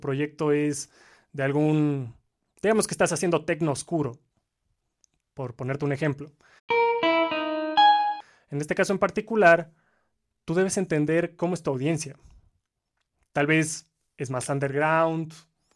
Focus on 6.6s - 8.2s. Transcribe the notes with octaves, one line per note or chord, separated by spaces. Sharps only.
A#4
E4
D#4
G#5